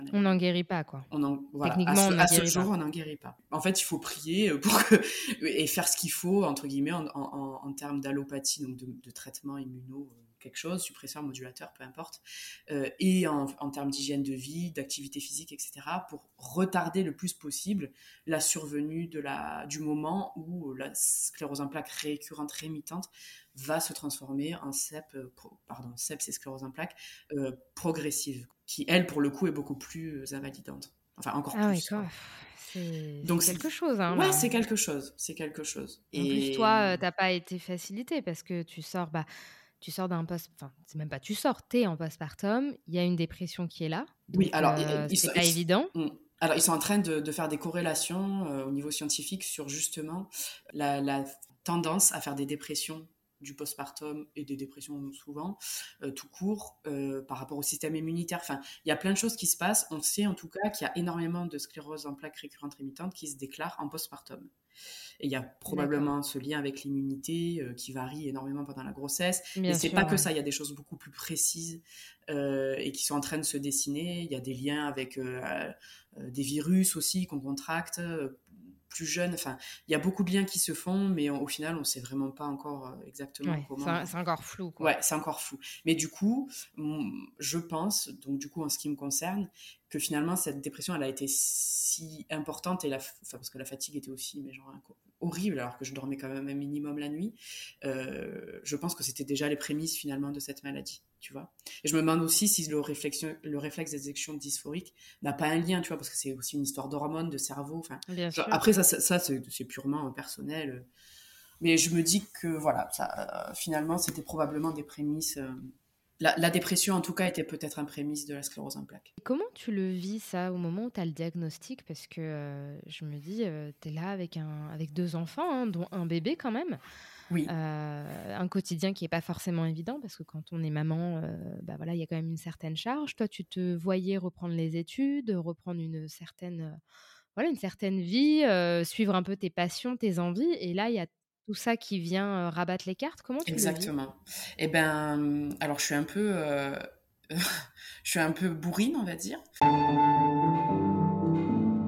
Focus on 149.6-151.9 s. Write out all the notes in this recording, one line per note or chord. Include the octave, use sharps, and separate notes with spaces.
D3 A5
D3
D3
E3
G2
E3
E3
A2